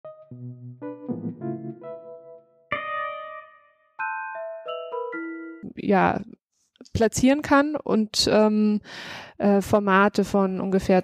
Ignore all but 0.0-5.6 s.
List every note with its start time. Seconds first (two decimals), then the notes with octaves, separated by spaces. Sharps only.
0.05 D#5
0.31 B2
0.82 D4 B4
1.09 A2 E3 F3 G#3 A#3 B3
1.40 C#3 A3 E4 F4
1.82 B4 E5
2.72 D5 D#5
3.99 A5 C6 E6 F#6 G6 D#7
4.35 E5
4.66 B4 D#5 E5 E6 F7 F#7
4.92 A#4 B4 B5
5.12 E4 F6 B6